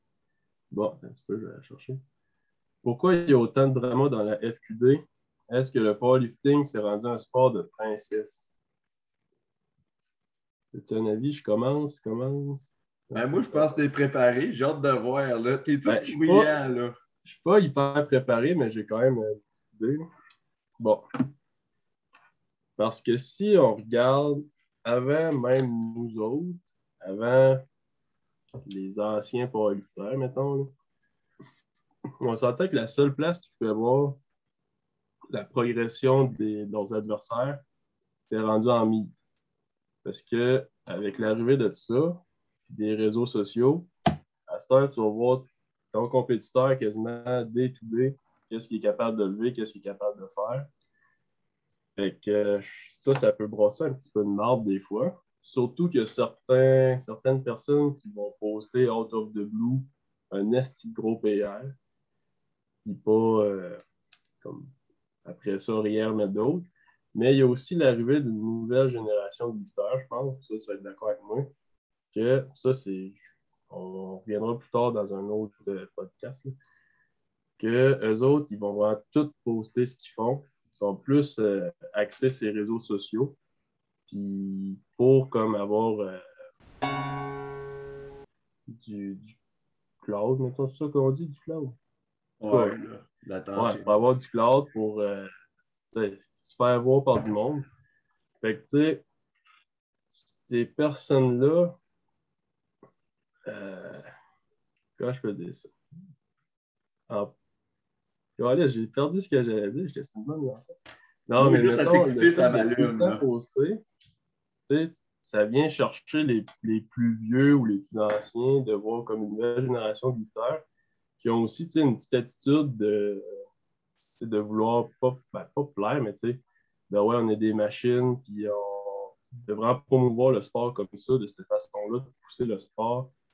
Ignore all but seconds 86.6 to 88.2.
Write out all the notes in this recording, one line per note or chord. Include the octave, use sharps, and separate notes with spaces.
C#3 F#5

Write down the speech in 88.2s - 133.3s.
du, du cloud, mettons, c'est ça qu'on dit, du cloud? Ouais, là. Ouais, pour avoir du cloud pour euh, se faire voir par du monde. Fait que, tu sais, ces personnes-là, euh, comment je peux dire ça? En... Voilà, j'ai perdu ce que j'allais dire, j'étais une bonne lancée. Non, Oui, mais juste à t'écouter, ça m'allume, tu sais, ça vient chercher les, les plus vieux ou les plus anciens de voir comme une nouvelle génération de lutteurs qui ont aussi une petite attitude de, de vouloir pas, ben, pas plaire, mais tu sais, ouais, on est des machines, puis on de vraiment promouvoir le sport comme ça, de cette façon-là, de pousser le sport